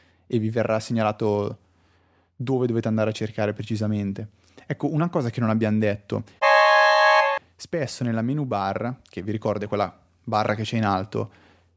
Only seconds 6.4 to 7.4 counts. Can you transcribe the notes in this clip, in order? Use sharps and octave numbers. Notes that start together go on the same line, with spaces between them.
C#5 D#5 G#5 A5 C6